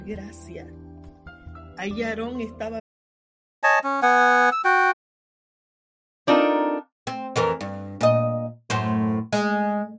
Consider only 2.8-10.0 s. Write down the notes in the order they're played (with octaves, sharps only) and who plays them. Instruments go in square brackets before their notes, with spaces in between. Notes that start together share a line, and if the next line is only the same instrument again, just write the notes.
[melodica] C#5 D#5 G#5 A5
C#4
B3 F#5 G#5
E6
F#4 G5
[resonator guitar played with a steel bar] C4 D4 D#4 F4 A4 A#4
[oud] C4
F2 E3 A#4
G2
A#2 D#5
F#2 A2 C5
G#3